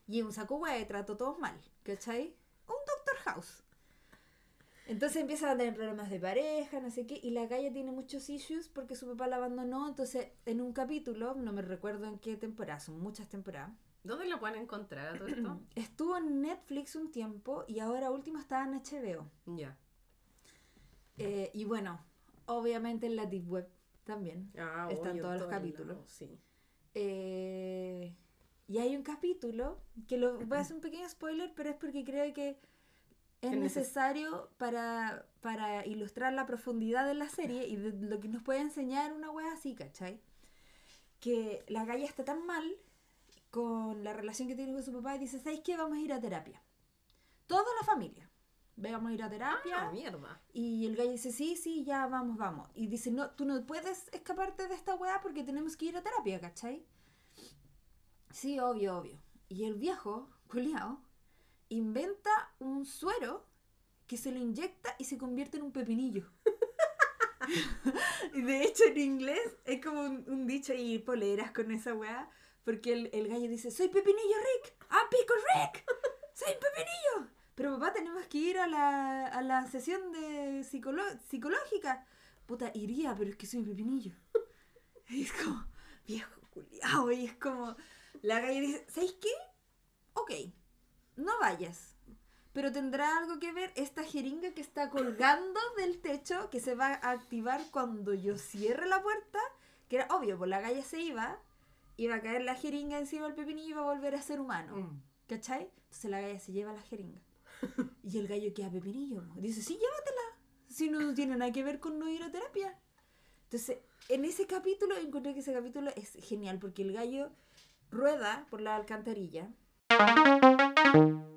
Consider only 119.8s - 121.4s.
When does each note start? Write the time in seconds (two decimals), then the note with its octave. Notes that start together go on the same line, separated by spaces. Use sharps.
119.90 A#3
119.99 G#3
120.07 A#3
120.16 D#4
120.25 C#4
120.42 C4
120.59 C#4
120.77 D#4
120.85 C#4
120.94 D#3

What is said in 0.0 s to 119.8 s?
Y un saco y trato todos mal, ¿cachai? Un Doctor House. Entonces empiezan a tener problemas de pareja, no sé qué, y la galla tiene muchos issues porque su papá la abandonó, entonces en un capítulo, no me recuerdo en qué temporada, son muchas temporadas, ¿Dónde la pueden encontrar a todo esto? estuvo en Netflix un tiempo y ahora último está en HBO. ya. Eh, y bueno, obviamente en la Deep Web también. Ah, Están todos los capítulos. Sí. Eh, y hay un capítulo que lo voy a hacer un pequeño spoiler, pero es porque creo que es Es neces- necesario para, para ilustrar la profundidad de la serie y de lo que nos puede enseñar una wea así, ¿cachai? Que la galla está tan mal con la relación que tiene con su papá y dice, ¿sabes qué? Vamos a ir a terapia. Toda la familia. Vamos a ir a terapia. Ah, mierda. Y el gallo dice, sí, sí, ya vamos, vamos. Y dice, no, tú no puedes escaparte de esta weá porque tenemos que ir a terapia, ¿cachai? Sí, obvio, obvio. Y el viejo, culiao, inventa un suero que se lo inyecta y se convierte en un pepinillo. y de hecho en inglés es como un, un dicho y poleras con esa weá. Porque el, el gallo dice, soy Pepinillo Rick, ¡Ah, Pico Rick! ¡Soy Pepinillo! Pero papá, tenemos que ir a la, a la sesión de psicolo- psicológica. Puta, iría, pero es que soy Pepinillo. Y es como, viejo culiao, y es como, la galla dice, ¿sabes qué? Ok, no vayas. Pero tendrá algo que ver esta jeringa que está colgando del techo que se va a activar cuando yo cierre la puerta. Que era obvio, pues la galla se iba, iba a caer la jeringa encima del pepinillo y iba a volver a ser humano. Mm. ¿Cachai? Entonces la galla se lleva la jeringa. Y el gallo queda pepinillo. Dice, sí, llévatela. Si no tiene nada que ver con no ir a terapia. Entonces, en ese capítulo, encontré que ese capítulo es genial porque el gallo rueda por la alcantarilla,